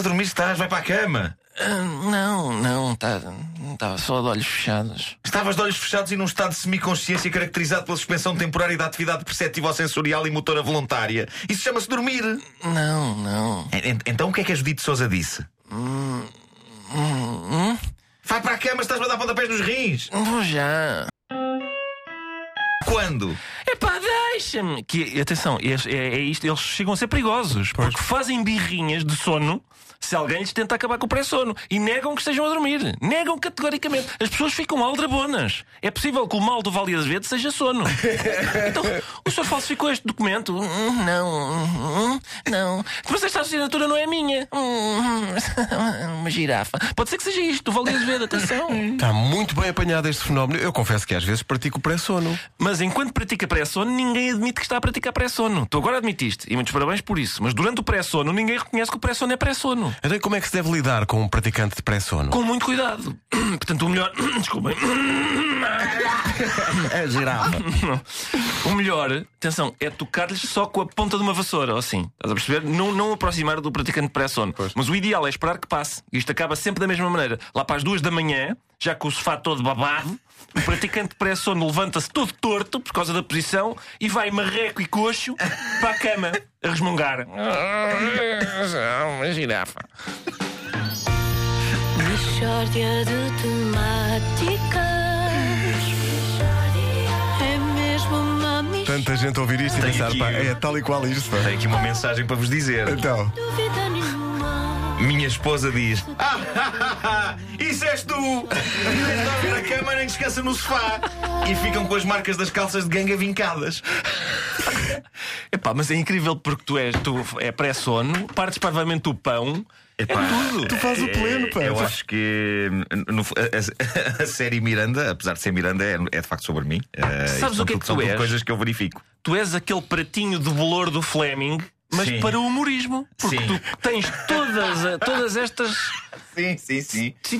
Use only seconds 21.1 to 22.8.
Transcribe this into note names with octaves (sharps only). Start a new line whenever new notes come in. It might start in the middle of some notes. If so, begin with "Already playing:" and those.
C4
C#5
E4
G#5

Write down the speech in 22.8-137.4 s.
Quando? Deixa-me! Que, atenção, é, é- isto, eles chegam a ser perigosos porque fazem birrinhas de sono se alguém lhes tenta acabar com o pré-sono e negam que estejam a dormir. Negam categoricamente. As pessoas ficam aldrabonas. É possível que o mal do Vale Azevedo seja sono. então, o senhor falsificou este documento? Hum, Não, hum, não. Mas esta assinatura não é minha. Hum, Uma girafa. Pode ser que seja isto, do Vale Azevedo, atenção. Está muito bem apanhado este fenómeno. Eu confesso que às vezes pratico pré-sono. Mas enquanto pratica pré-sono, ninguém admite que está a praticar pré-sono. Tu agora admitiste, e muitos parabéns por isso. Mas durante o pré-sono, ninguém reconhece que o pré-sono é pré-sono. Então, como é que se deve lidar com um praticante de pré-sono? Com muito cuidado. Portanto, o melhor. Desculpem. A girafa. O melhor, atenção, é tocar-lhes só com a ponta de uma vassoura, ou assim. Estás a perceber? Não, não aproximar do praticante de pré-sono. Mas o ideal é esperar que passe. Isto acaba sempre da mesma maneira. Lá para as duas da manhã, já com o sofá todo babado, o praticante de pré-sono levanta-se todo torto por causa da posição e vai marreco e coxo para a cama a resmungar. Uma girafa. De temáticas. É mesmo uma michórdia. Tanta gente a ouvir isto e Tenho pensar, aqui- pá, é tal e qual isto. pá. Tenho aqui uma mensagem para vos dizer. Então. Minha esposa diz: ah, Isso és tu! Dorme na cama nem descansa no sofá. E ficam com as marcas das calças de ganga vincadas. Epá, mas é incrível porque tu és, tu é pré-sono, partes parvamente o pão, Epá, é tudo. tu fazes o pleno, pá. Eu acho que no- a, a- a série Miranda, apesar de ser Miranda, é, é de facto sobre mim. Eh, Sabes o que é que tu és? coisas que eu verifico. Tu és aquele pratinho de bolor do Fleming, mas Sim. para o humorismo. Porque Sim. tu tens todas, a- todas estas. Sim, sim, sim. Sim,